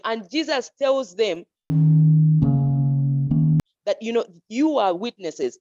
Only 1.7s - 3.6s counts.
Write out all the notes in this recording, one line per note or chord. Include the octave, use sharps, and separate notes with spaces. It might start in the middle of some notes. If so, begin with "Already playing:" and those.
Already playing: D#3 C#4
C#3 A#3 C#4
D#3 A#3 C#4